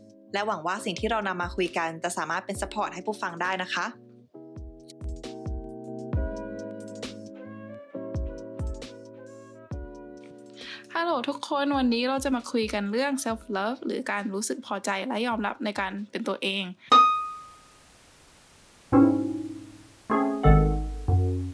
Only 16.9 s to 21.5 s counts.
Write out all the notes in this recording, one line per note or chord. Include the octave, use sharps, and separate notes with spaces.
D#6
G#2 B2 C4 C#4 E4
A3 C4 C#4 G#4
G#1 D#3 A4 F#5
F#2